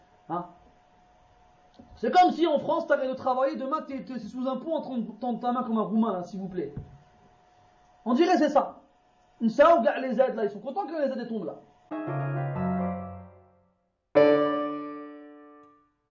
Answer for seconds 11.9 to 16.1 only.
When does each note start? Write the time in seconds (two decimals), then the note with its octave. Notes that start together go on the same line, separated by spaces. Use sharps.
11.91 D#4 G#4 D#5 E5 G#5 C#6
12.06 C#3 F4 A4 A#4 D6 D#7
12.20 D#5 F6 G#6
12.35 F4 G4 B4 F5 G5 C6
12.55 F#2 A#4 A5 B5 E6
12.76 G4 C5 D5
14.15 D3 D5